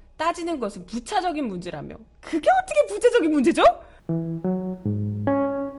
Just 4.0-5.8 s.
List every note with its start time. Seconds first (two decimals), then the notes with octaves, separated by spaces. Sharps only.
4.09 E3
4.44 F#3
4.85 G#2
5.27 C#4